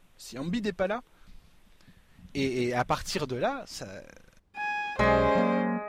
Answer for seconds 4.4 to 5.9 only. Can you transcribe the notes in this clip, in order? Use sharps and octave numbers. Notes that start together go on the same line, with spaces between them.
G#5
B1 G#3 C#4 C5 D5 G#5 D6
F#3 A#3